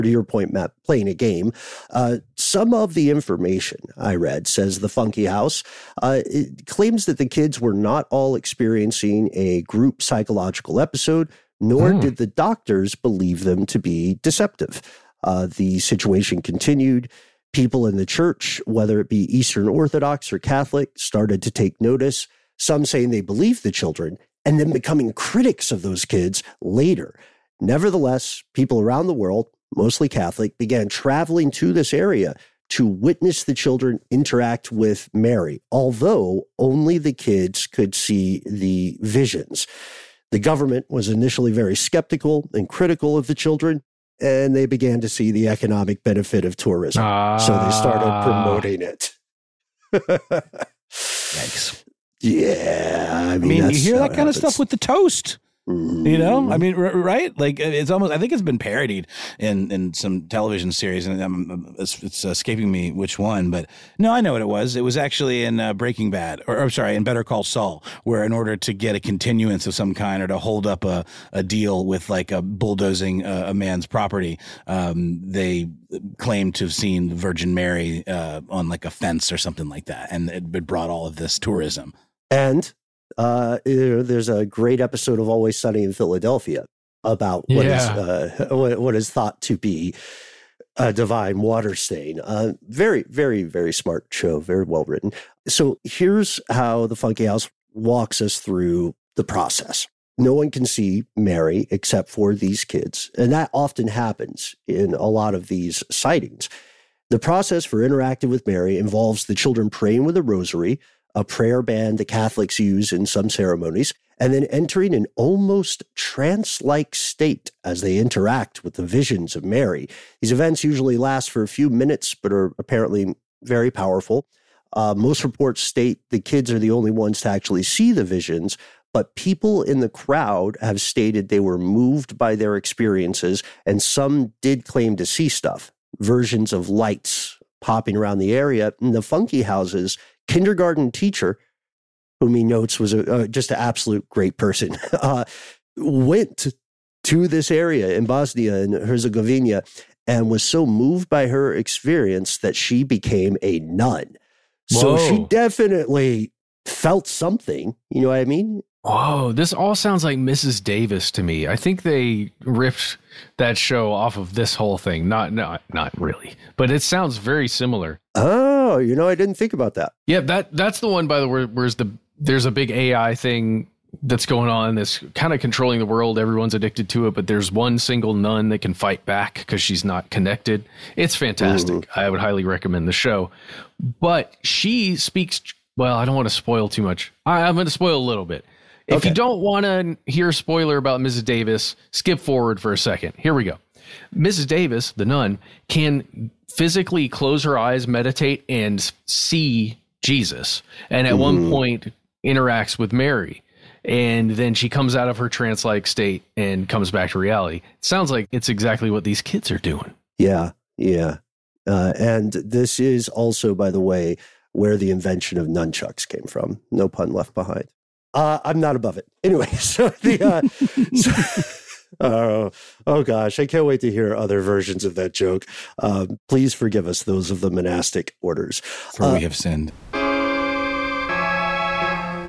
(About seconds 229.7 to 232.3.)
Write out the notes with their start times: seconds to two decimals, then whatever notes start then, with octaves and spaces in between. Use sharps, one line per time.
229.93 C#4 E4 G#4 C5 D6
231.09 F3 C#5 E5 G#5 A5 D6
231.82 F3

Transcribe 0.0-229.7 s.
to your point, Matt, playing a game. Uh, some of the information I read, says the Funky House, uh, claims that the kids were not all experiencing a group psychological episode, nor mm. did the doctors believe them to be deceptive. Uh, the situation continued people in the church, whether it be Eastern Orthodox or Catholic, started to take notice, some saying they believed the children, and then becoming critics of those kids later. Nevertheless, people around the world, mostly Catholic, began traveling to this area to witness the children interact with Mary, although only the kids could see the visions. The government was initially very skeptical and critical of the children, and they began to see the economic benefit of tourism. Ah. So they started promoting it. Yikes. Yeah, I I mean, mean, you hear that kind of stuff with the toast. You know. I mean, r- right? Like it's almost. I think it's been parodied in in some television series, and um, it's, it's escaping me which one. But no, I know what it was. It was actually in uh, Breaking Bad, or, or sorry, in Better Call Saul, where in order to get a continuance of some kind or to hold up a, a deal with like a bulldozing uh, a man's property, um, they claimed to have seen the Virgin Mary uh, on like a fence or something like that, and it brought all of this tourism. And uh, there's a great episode of Always Sunny in Philadelphia about what is Yeah. uh, what, what is thought to be a divine water stain. Uh, very, very, very smart show. Very well written. So here's how the Funky House walks us through the process. No one can see Mary except for these kids, and that often happens in a lot of these sightings. The process for interacting with Mary involves the children praying with a rosary, a prayer band that Catholics use in some ceremonies, and then entering an almost trance like state as they interact with the visions of Mary. These events usually last for a few minutes, but are apparently very powerful. Uh, most reports state the kids are the only ones to actually see the visions, but people in the crowd have stated they were moved by their experiences, and some did claim to see stuff, versions of lights popping around the area. In the funky houses, kindergarten teacher, whom he notes was a, uh, just an absolute great person, uh, went to this area in Bosnia and Herzegovina and was so moved by her experience that she became a nun. So she definitely felt something. You know what I mean? Whoa, this all sounds like Mrs. Davis to me. I think they ripped that show off of this whole thing. Not not not really, but it sounds very similar. Oh, you know, I didn't think about that. Yeah, that that's the one by the way. Where's the there's a big AI thing that's going on that's kind of controlling the world. Everyone's addicted to it, but there's one single nun that can fight back because she's not connected. It's fantastic. Mm-hmm. I would highly recommend the show. But she speaks. Well, I don't want to spoil too much. I, I'm going to spoil a little bit. If you don't want to hear a spoiler about Mrs. Davis, skip forward for a second. Here we go. Mrs. Davis, the nun, can physically close her eyes, meditate, and see Jesus. And at one point, interacts with Mary. And then she comes out of her trance like state and comes back to reality. sounds like it's exactly what these kids are doing. Yeah, yeah. Uh, and this is also, by the way, where the invention of nunchucks came from. No pun left behind. Uh, I'm not above it. Anyway, so the. Uh, so- oh, oh gosh, I can't wait to hear other versions of that joke. Um, please forgive us, those of the monastic orders. For Uh, we have sinned.